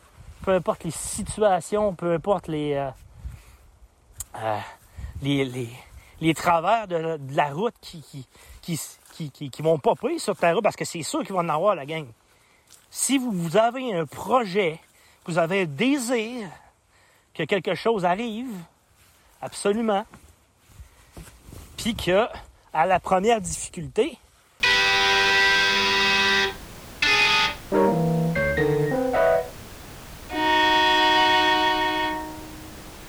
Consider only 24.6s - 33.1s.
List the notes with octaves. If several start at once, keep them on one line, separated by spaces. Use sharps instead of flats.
G4 B4
D4 G#4
G3 D#4 A#4 C#5
E3 A#3
D2 C#5 G6 C7
D3 D#3 A#6
C4 B4
B4 C#5 D#5 E5 F#5
D#4 F#4